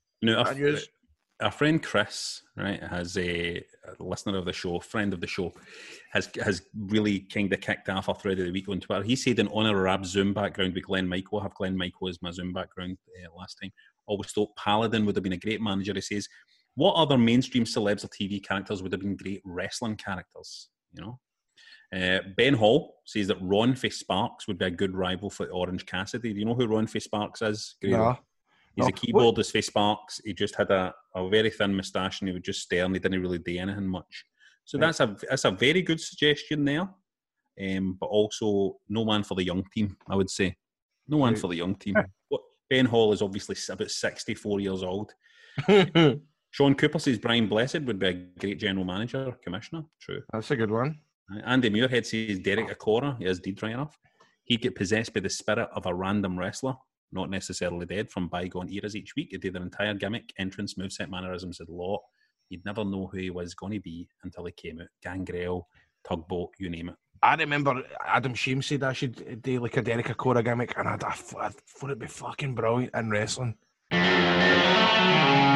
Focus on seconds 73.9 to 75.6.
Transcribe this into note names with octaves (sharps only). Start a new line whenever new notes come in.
F2
F#2
F2
F#2
F3
F#3
A3
A3
F#3
D#3
C#3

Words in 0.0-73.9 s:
No, news. Our friend Chris, right, has a, a listener of the show, friend of the show, has has really kind of kicked off our thread of the week on Twitter. He said in honour of Rab's Zoom background with Glen Michael, I have Glen Michael as my Zoom background uh, last time. Always thought Paladin would have been a great manager. He says, what other mainstream celebs or TV characters would have been great wrestling characters? You know. Uh, ben Hall says that Ron Face Sparks would be a good rival for Orange Cassidy. Do you know who Ron Face Sparks is? No. He's a No. keyboardist for Sparks. He just had a, a very thin moustache and he would just stare and he didn't really do anything much. So Right. that's a that's a very good suggestion there. Um, but also no man for the young team, I would say. No man for the young team. Ben Hall is obviously about 64 years old. Sean Cooper says Brian Blessed would be a great general manager, commissioner. True. That's a good one. Andy Muirhead says Derek Acorah, he is deed right enough. He'd get possessed by the spirit of a random wrestler. Not necessarily dead, from bygone eras each week. He'd do their entire gimmick, entrance, moveset, mannerisms, and lot. You'd never know who he was going to be until he came out. Gangrel, tugboat, you name it. I remember Adam Shame said I should do like a Derek Acorah gimmick, and I'd, I thought I thought it'd be fucking brilliant in wrestling.